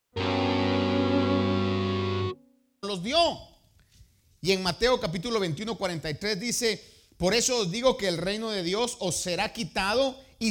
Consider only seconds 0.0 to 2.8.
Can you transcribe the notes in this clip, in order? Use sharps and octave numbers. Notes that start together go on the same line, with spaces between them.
G2 B3 C#4 F#4 A#4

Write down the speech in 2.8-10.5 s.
los dio. Y en Mateo capítulo 21, 43 dice, por eso os digo que el reino de Dios os será quitado y